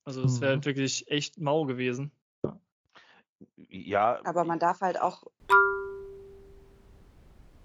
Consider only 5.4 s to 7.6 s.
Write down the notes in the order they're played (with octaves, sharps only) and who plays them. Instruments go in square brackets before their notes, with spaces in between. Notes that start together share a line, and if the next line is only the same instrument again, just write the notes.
[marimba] G4 B5 D6 F6